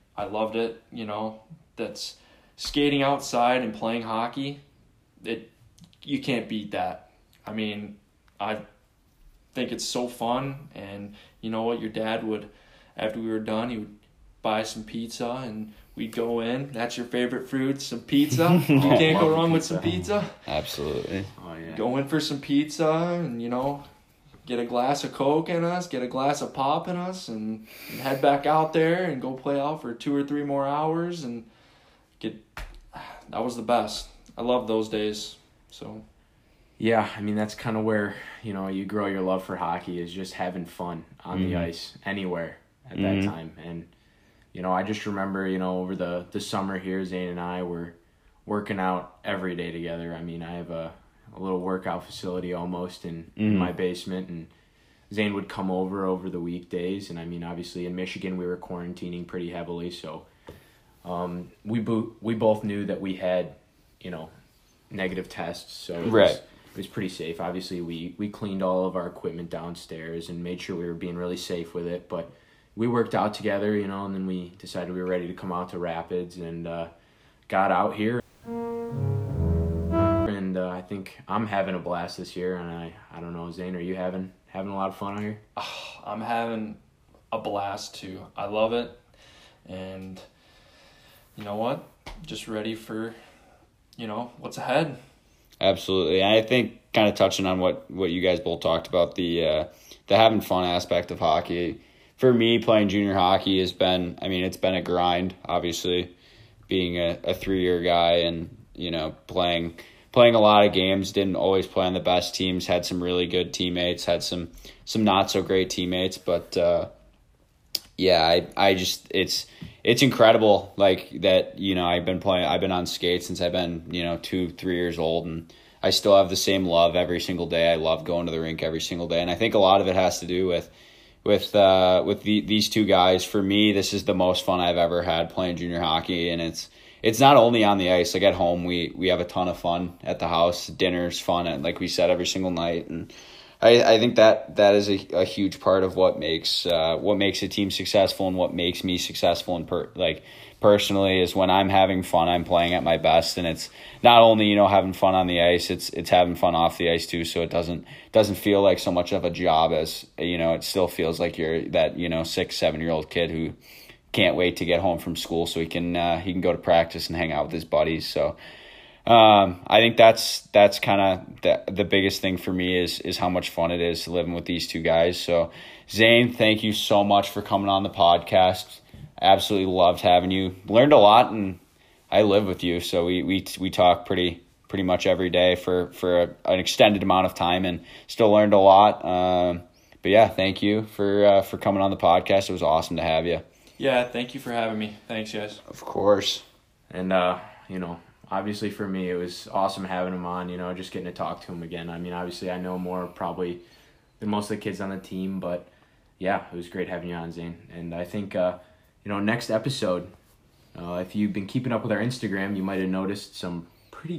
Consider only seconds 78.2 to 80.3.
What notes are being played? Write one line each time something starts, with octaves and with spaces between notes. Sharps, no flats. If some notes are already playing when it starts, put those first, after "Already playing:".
A#3
G#2 C#3
F#1 E2
G2 E4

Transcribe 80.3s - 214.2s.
And uh, I think I'm having a blast this year. And I I don't know, Zane, are you having having a lot of fun out here? I'm having a blast too. I love it, and you know what? Just ready for, you know, what's ahead. Absolutely. And I think kind of touching on what, what you guys both talked about, the uh, the having fun aspect of hockey. For me, playing junior hockey has been I mean, it's been a grind, obviously, being a, a three year guy and, you know, playing playing a lot of games, didn't always play on the best teams, had some really good teammates, had some some not so great teammates, but uh yeah, I I just it's it's incredible like that you know I've been playing I've been on skates since I've been you know two three years old and I still have the same love every single day. I love going to the rink every single day and I think a lot of it has to do with with uh with the, these two guys for me this is the most fun I've ever had playing junior hockey. And it's it's not only on the ice. Like at home we we have a ton of fun at the house. Dinner's fun and like we said every single night. And I, I think that that is a, a huge part of what makes uh, what makes a team successful and what makes me successful and per, like personally is when I'm having fun I'm playing at my best and it's not only you know having fun on the ice it's it's having fun off the ice too. So it doesn't doesn't feel like so much of a job as you know it still feels like you're that you know six seven year old kid who can't wait to get home from school so he can uh, he can go to practice and hang out with his buddies. So um, I think that's that's kind of the the biggest thing for me is is how much fun it is living with these two guys. So, Zane, thank you so much for coming on the podcast. Absolutely loved having you. Learned a lot, and I live with you, so we we we talk pretty pretty much every day for for a, an extended amount of time, and still learned a lot. Um, but yeah, thank you for uh, for coming on the podcast. It was awesome to have you. Yeah, thank you for having me. Thanks, guys. Of course. And uh, you know, obviously for me, it was awesome having him on. You know, just getting to talk to him again. I mean, obviously, I know more probably than most of the kids on the team, but yeah, it was great having you on, Zane. And I think uh, you know, next episode, uh, if you've been keeping up with our Instagram, you might have noticed some pretty